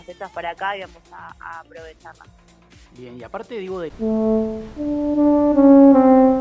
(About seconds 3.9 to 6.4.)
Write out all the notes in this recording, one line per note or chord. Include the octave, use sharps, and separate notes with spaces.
A3
D4
D4
C#4
C4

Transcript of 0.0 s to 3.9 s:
fechas para acá y vamos a, a aprovecharlas. Bien, y aparte digo de